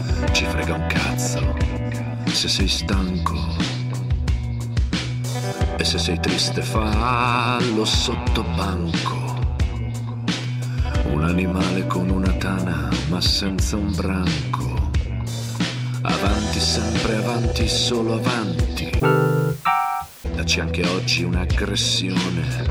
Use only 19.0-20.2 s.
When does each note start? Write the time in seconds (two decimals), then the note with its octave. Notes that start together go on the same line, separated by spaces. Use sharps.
19.01 C3 D#3 G4 A4 B4 F6
19.65 F#5 G5 A#5 D6 E6